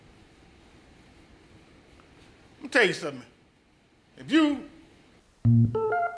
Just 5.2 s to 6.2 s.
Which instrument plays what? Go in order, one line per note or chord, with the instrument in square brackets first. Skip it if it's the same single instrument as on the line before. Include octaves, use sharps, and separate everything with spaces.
[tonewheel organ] A#2
A4
F5